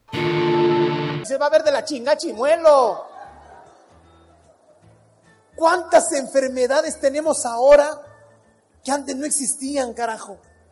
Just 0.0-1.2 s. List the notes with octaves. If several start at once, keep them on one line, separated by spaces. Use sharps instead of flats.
A#2 D3 D#3 F4 A4